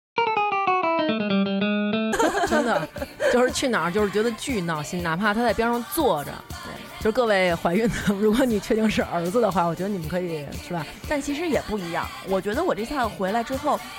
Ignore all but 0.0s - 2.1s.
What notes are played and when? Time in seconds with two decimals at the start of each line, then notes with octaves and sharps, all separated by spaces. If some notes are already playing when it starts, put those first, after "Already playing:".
0.18 A#4
0.27 A4
0.37 G#4
0.52 G4
0.67 F#4
0.83 E4
0.99 D#4
1.09 A3
1.20 G#3
1.30 G3
1.46 G3
1.61 G#3
1.93 A3